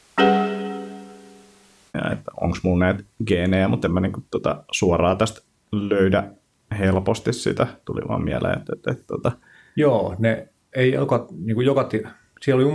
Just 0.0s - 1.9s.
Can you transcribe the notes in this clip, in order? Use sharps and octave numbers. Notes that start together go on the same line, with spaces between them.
G3 C#4 G4 G#4 B4 F#5